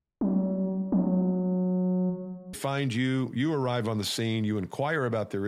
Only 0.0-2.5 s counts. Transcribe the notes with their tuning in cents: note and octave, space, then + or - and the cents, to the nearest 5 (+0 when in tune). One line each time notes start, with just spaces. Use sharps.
F#3 +45
F#3 -20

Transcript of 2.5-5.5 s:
find you, you arrive on the scene, you inquire about their